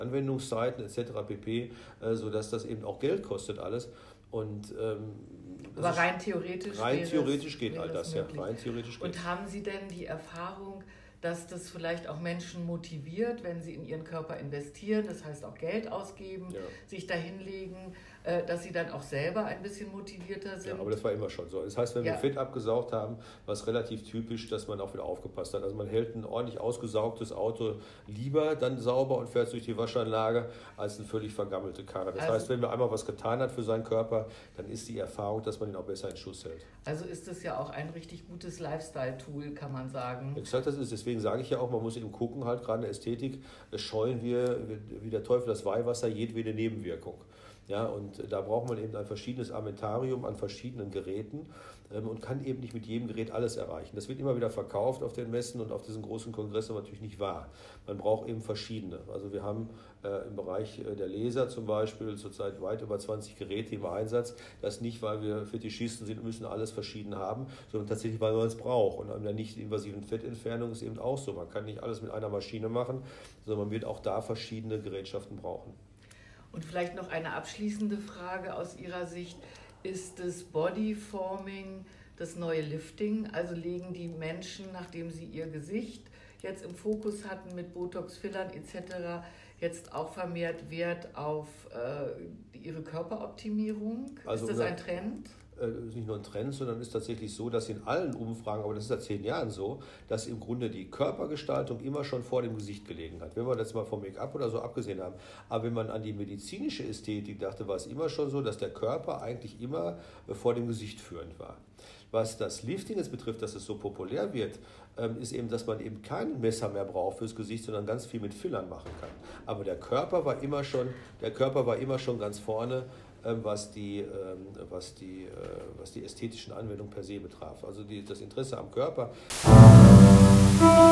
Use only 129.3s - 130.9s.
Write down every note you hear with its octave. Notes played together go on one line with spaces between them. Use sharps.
B1 A2
G2
E4